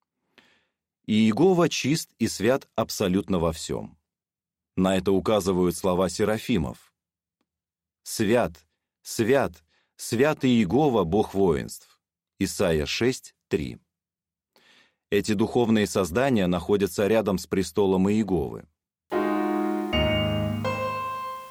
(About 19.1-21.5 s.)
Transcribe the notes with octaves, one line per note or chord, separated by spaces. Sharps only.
G#3 D#4 F4 F#4 G#4
D#2 G#2 D#5 C#7 F7
C5